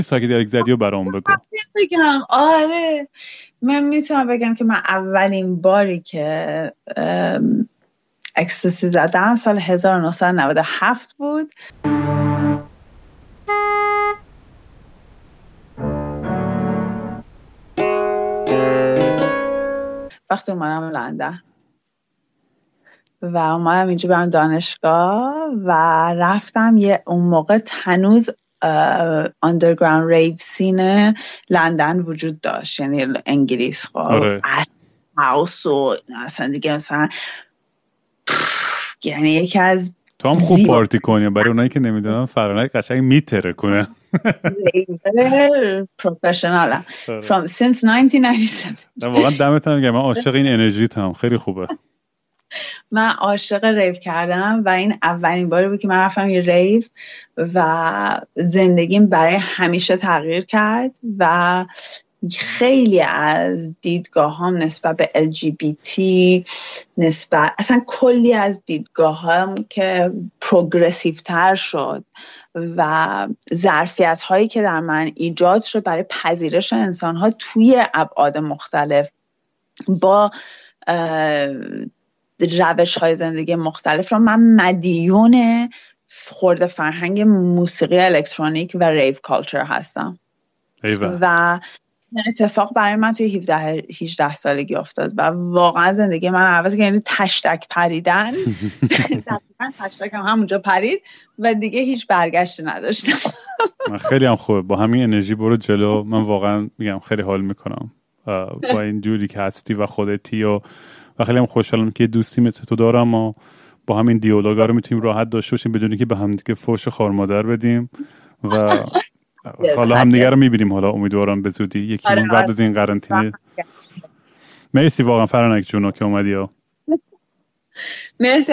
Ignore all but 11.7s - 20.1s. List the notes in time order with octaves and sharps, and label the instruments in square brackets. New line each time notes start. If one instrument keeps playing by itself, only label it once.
[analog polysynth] G#2 D3 D4
[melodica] G#4
[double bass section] D2
A2 D3 F#3 A#3
[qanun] G#3 F#4
C3 A3 G#4
D#3 B4
C#4 C#5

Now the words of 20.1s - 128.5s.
وقتی اومدم لندن. و اومدم اینجا برم دانشگاه و رفتم یه اون موقع هنوز underground rave scene لندن وجود داشت. یعنی انگلیس خب. آره. house و اصلا دیگه مثلا یعنی یکی از تو هم خوب پارتی کنی. برای اونایی که نمی‌دونن فرانک قشنگ می‌ترکونه. پروفشنال from since 1997 واقعا دمت هم من عاشق این انرژی هم خیلی خوبه. من عاشق ریو کردم و این اولین باری بود که من رفتم یه ریو و زندگیم برای همیشه تغییر کرد و خیلی از دیدگاه هم نسبت به LGBT نسبت اصلا کلی از دیدگاه هم که پروگرسیو تر شد و ظرفیت هایی که در من ایجاد شد برای پذیرش انسان ها توی ابعاد مختلف با روش های زندگی مختلف رو. من مدیون خورده فرهنگ موسیقی الکترونیک و ریو کالچر هستم. و اتفاق برای من توی 17 18 سالگی افتاد و واقعا زندگی من عوض یعنی تشتک پریدن. تشتک هم همونجا پرید و دیگه هیچ برگشت نداشتم. خیلی هم خوبه. با همین انرژی برو جلو. من واقعا میگم خیلی حال می‌کنم. با این جوری که هستی و خودتی و و خیلی هم خوشحالم که دوستی مثل تو دارم و با همین دیالوگا رو می‌تونیم راحت داشته باشیم بدونی که به هم دیگه فوش خار مادر بدیم و حالا هم دیگه رو می‌بینیم. حالا امیدوارم به زودی یکی آره، بعد از این قرنطینه. مرسی واقعا فرانک جونو که اومدی ها. مرسی